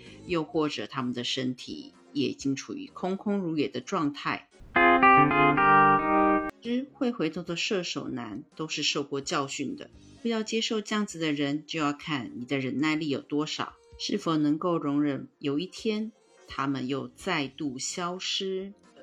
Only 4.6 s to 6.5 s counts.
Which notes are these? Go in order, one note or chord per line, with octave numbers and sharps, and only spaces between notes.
C4 F4 G#4
G4
D3
F4 G#4
G3 G4 A#4
D#4